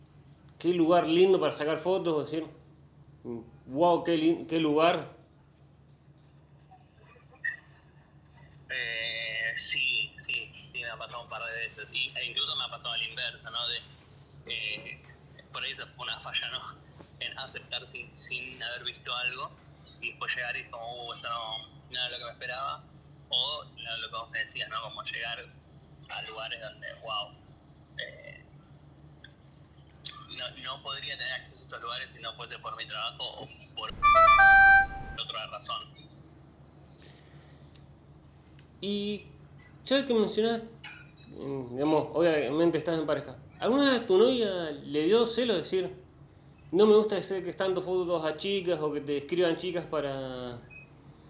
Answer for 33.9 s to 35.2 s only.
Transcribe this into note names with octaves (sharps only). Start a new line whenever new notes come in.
D6
E5
D6
G5